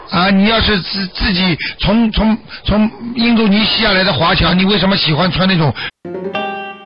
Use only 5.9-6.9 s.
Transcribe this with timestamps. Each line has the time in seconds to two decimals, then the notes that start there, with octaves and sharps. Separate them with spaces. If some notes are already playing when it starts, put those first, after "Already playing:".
6.05 F3
6.14 F#3
6.24 G3
6.34 G#3 G4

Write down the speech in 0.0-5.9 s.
啊，你要是自自己从从从印度尼西亚来的华侨，你为什么喜欢穿那种